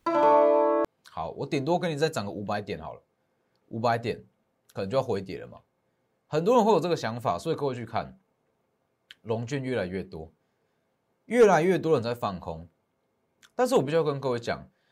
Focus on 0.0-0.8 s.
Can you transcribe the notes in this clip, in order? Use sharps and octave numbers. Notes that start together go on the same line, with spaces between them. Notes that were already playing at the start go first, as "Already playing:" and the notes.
E4
D4
A3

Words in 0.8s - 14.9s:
好，我顶多跟你再涨个五百点好了，五百点可能就要回跌了嘛。很多人会有这个想法，所以各位去看，龙券越来越多，越来越多人在放空，但是我必须要跟各位讲。